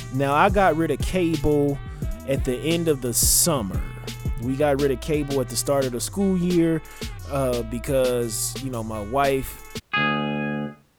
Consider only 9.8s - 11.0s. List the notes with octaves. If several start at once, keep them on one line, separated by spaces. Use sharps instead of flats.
D2 G#4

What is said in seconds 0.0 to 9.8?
Now, I got rid of cable at the end of the summer. We got rid of cable at the start of the school year uh, because, you know, my wife